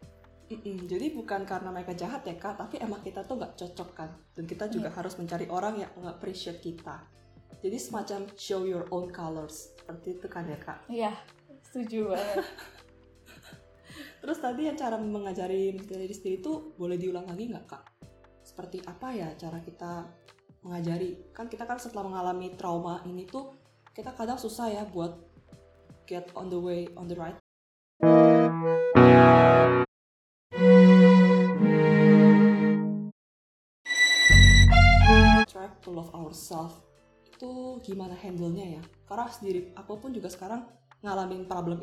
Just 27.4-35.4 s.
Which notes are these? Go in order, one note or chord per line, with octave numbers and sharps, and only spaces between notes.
E3 A#3 E4 D#5
B4
F#2 B2 E3 E5 G#5
F#3 B4
D#3 G#3 A#4
B6
F#1 F2
F5
A3 G#5